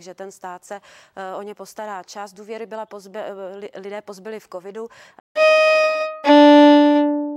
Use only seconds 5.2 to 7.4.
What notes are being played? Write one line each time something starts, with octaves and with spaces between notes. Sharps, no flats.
D#5
D4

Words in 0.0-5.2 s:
že ten stát se o ně postará. Část důvěry byla pozbe, lidé pozbyli v covidu